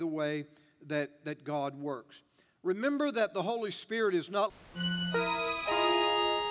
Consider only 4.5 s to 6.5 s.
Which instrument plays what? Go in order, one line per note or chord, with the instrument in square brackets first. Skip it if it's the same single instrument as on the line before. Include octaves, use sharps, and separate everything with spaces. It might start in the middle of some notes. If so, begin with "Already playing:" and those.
[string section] F3 F#6
[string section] E4 D#6 [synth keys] A#4
[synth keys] F4 D#5 [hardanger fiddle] G#4 A#5